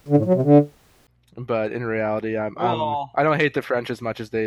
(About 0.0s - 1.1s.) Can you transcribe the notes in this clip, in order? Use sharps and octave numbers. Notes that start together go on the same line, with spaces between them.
D3
A2
F#3
C3
D3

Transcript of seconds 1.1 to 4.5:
but in reality, I'm, Well- I'm I don't hate the French as much as they